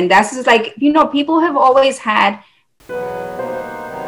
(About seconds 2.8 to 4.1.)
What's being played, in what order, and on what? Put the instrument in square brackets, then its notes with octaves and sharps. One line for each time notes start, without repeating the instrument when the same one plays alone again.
[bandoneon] E2 B2 F#3 B3 [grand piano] B4
[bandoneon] B2 G3 A#3 D#4 [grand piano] C5
[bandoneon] C3 D#3 F#3 B3 D#4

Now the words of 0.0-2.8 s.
And that's just like, you know, people have always had